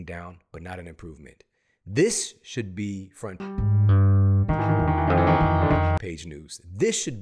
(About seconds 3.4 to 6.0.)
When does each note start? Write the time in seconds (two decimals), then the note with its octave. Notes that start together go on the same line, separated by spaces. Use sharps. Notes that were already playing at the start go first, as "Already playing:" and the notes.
Already playing: G3
3.58 G#2
3.89 G2
4.48 G#2 D#3
4.59 E3
4.69 D#3
4.78 E2 E3
4.87 D#3
4.98 E3
5.08 F2 D#3
5.17 E3
5.27 D#3
5.41 F2
5.62 D3
5.70 F2 D#3